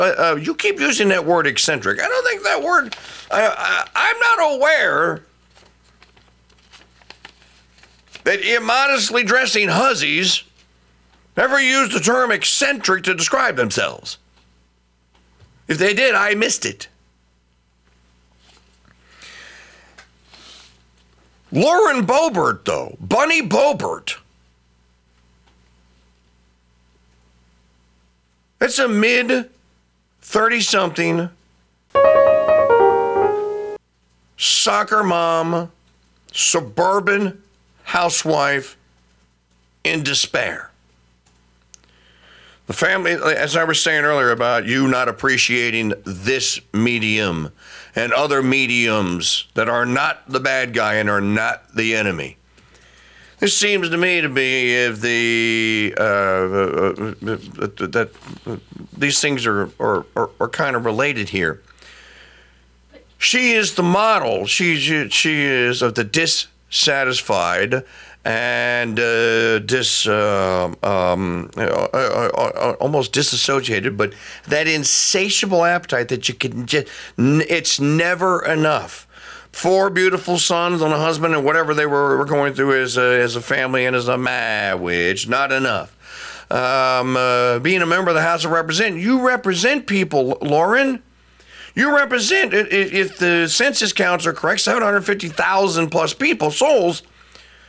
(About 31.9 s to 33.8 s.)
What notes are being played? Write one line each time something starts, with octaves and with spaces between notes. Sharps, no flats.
C#5
D#5
C#5
D#5
D#5
C#5
A#4
G4
G4
G4
G#4